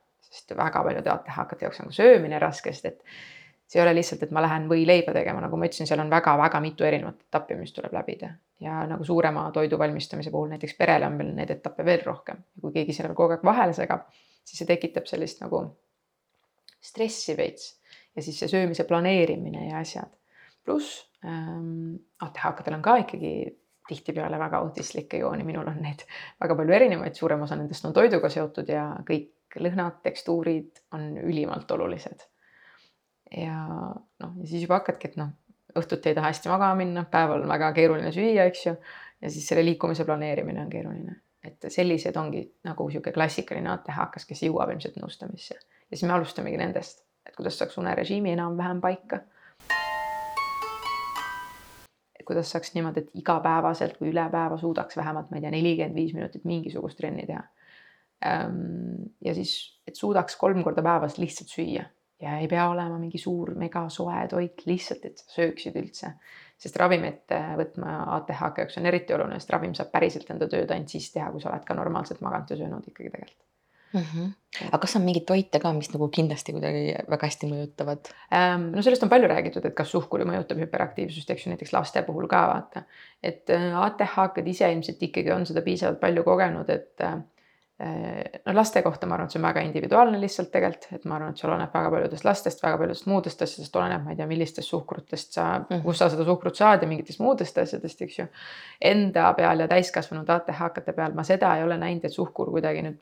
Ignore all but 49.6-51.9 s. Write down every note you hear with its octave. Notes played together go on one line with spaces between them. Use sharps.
D#5 F5 A5 C6
C#6
A4
B5 C#6
B5 D#6 G6